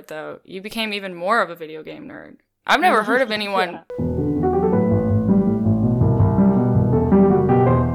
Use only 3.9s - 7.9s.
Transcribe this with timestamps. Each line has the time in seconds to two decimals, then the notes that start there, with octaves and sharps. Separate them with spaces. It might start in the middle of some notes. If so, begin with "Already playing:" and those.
Already playing: B4
3.98 E1
4.18 D3
4.36 E2
4.43 F#4
4.53 F#3 G4
4.63 A4
4.72 A2 B4
4.91 A1
5.10 A1
5.28 G3
5.46 A2
5.65 A1
5.82 B2
6.01 C2
6.19 C2
6.38 G3
6.56 B2
6.74 C2
6.92 E2 A4
7.12 G3 G4
7.29 F#1 F#4
7.49 B2 G4
7.66 E2 C5